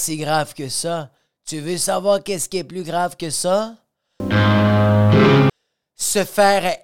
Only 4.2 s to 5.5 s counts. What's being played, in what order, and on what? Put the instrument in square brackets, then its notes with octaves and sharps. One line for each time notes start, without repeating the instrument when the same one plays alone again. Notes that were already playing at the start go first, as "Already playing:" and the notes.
Already playing: [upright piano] G2 F3 C4 F4
[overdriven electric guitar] G#2
[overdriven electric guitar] C3 [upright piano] F3 G#3 C4 G4
[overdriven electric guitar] C#3